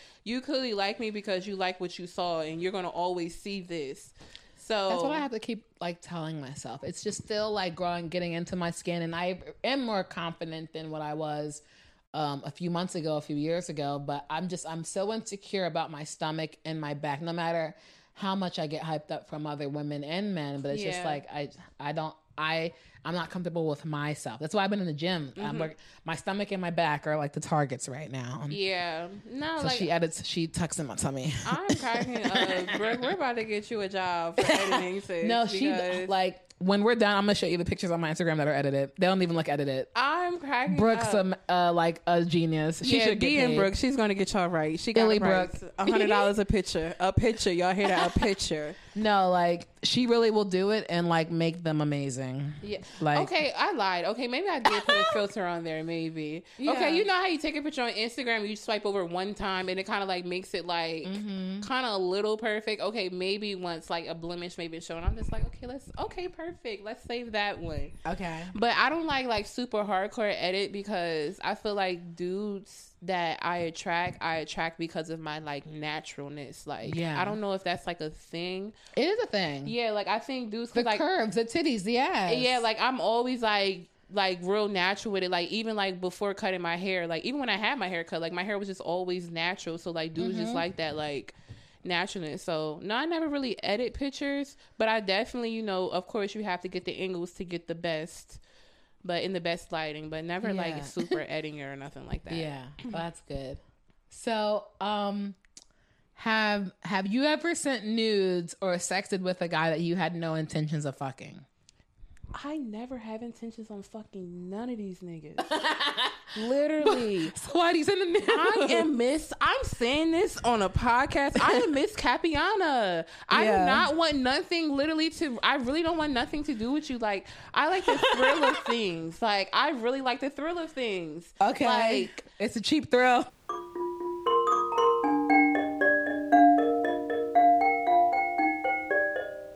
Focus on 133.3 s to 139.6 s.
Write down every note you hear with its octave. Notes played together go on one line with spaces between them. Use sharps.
F4 D6
F4
F4
A#4 C6
D#6
F4 D6
A#5
A#4 C6
D4 G#5
D4 G5
G4 D#5
G4 D5
D4 D#5
D4 F5
A#4 D#5
F4 D#5
A#4 D#5
D4 F5
A#4 G5
F4 F5
C5 G5
D#4 G5
C5 G5
G4 D5
C5 D#5